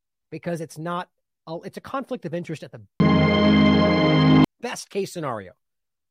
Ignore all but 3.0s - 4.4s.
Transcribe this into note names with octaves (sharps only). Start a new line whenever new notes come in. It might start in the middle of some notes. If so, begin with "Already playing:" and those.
Already playing: F2 D#3 G#3 C6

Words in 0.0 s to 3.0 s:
Because it's not, it's a conflict of interest at the